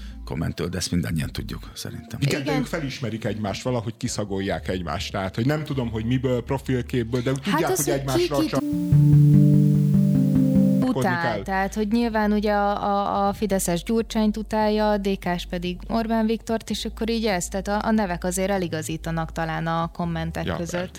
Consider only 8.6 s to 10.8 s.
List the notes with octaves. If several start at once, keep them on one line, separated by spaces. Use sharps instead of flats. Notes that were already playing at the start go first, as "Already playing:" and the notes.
Already playing: D4
F3
D3
D3
G3
G3
G3
G3
C4
C4
G3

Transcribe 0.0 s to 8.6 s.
kommenttől, de ezt mindannyian tudjuk szerintem. Igen, Igen. de ők felismerik egymást, valahogy kiszagolják egymást. Tehát, hogy nem tudom, hogy miből, profilképből, de hát tudják, az, hogy egymásra ki, ki